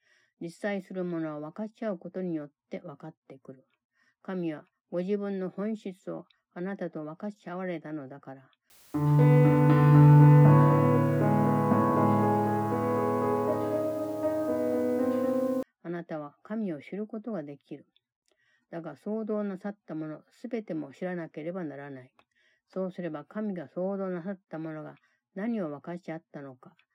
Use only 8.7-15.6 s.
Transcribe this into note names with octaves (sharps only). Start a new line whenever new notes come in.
D3
B3
D3
D3
D3
B3
A2
B3
B3
G#3
B3
A2
G#3
G#4
G#4
B3
G#4
G#4
D#4
D#4
D#4
D#4
B3
B3
C4
C4